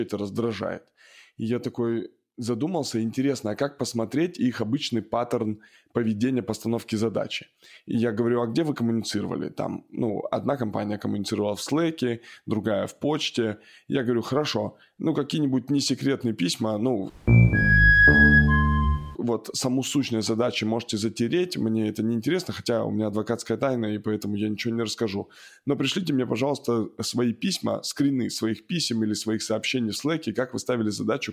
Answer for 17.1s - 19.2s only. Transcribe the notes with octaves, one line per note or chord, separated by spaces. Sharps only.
A#1 D7
G#1 G#6
D2
C6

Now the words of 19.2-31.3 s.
вот саму сущность задачи можете затереть, мне это не интересно, хотя у меня адвокатская тайна, и поэтому я ничего не расскажу. Но пришлите мне, пожалуйста, свои письма, скрины своих писем или своих сообщений в Slack, как вы ставили задачу